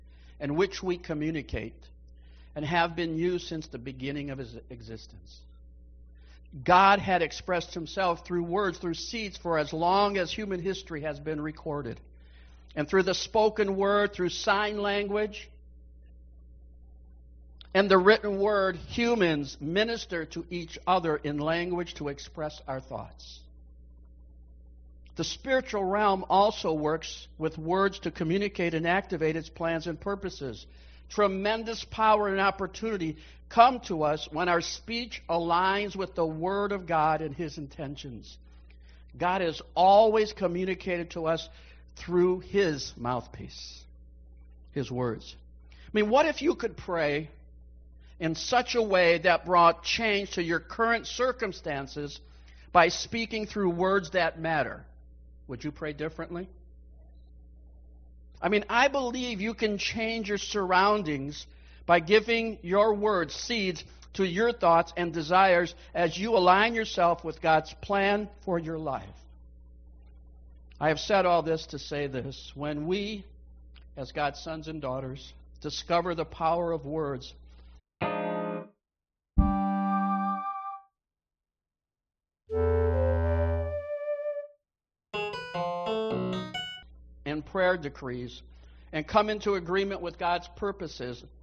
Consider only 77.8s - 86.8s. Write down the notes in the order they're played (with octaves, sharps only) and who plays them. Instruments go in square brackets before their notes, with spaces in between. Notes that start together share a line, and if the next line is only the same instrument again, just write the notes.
[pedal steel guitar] F3 G#3 D4 D#4
[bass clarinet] G3 [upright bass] D4 [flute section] G5 D6
[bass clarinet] E2 [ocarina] A4
[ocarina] C5
D5
[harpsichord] G#3
B4
F3
A3
B1
D#4
F#5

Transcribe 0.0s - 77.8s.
in which we communicate and have been used since the beginning of his existence. God had expressed himself through words, through seeds, for as long as human history has been recorded. And through the spoken word, through sign language, and the written word, humans minister to each other in language to express our thoughts. The spiritual realm also works with words to communicate and activate its plans and purposes. Tremendous power and opportunity come to us when our speech aligns with the Word of God and His intentions. God has always communicated to us through His mouthpiece, His words. I mean, what if you could pray in such a way that brought change to your current circumstances by speaking through words that matter, would you pray differently? I mean, I believe you can change your surroundings by giving your words seeds to your thoughts and desires as you align yourself with God's plan for your life. I have said all this to say this. When we, as God's sons and daughters, discover the power of words,